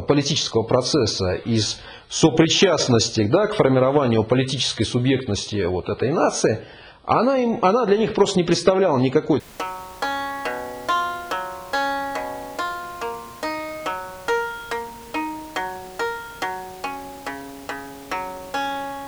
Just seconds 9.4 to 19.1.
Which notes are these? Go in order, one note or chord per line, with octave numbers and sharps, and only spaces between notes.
F#3
C#4
B2
F4
F#3
C#4
B2
F4
A#3
D#4
F#3
A#4
A#3
D#4
F#3
A#4
F#3
C#4
C#3
C#3
F#3
C#4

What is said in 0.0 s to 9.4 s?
политического процесса, из сопричастности да, к формированию политической субъектности вот этой нации, она, им, она для них просто не представляла никакой